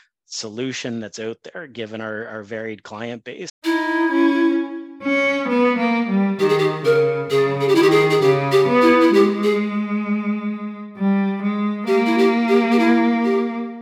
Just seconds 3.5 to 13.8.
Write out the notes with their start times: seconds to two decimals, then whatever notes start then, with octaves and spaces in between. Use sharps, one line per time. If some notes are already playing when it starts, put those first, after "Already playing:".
3.65 D#4 E4
4.11 C#4
5.02 C#4
5.48 B3
5.77 A#3
6.08 G3
6.40 D#3 G4
6.49 G#4
6.58 G4
6.85 C#3 A#4
7.30 C#3 G#4
7.61 G#4
7.68 G4
7.75 D#3 E4
7.83 G4
7.91 G#4
8.11 G#4
8.21 C#3 G4
8.52 G4
8.67 B3
8.82 E4
9.02 E4
9.13 G#3 G4
9.43 G#4
10.96 G3
11.42 G#3
11.87 A#3 G4
12.06 E4
12.18 G4
12.49 G4
12.72 G4
12.79 E4
13.24 G4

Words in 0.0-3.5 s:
solution that's out there, given our, our varied client base.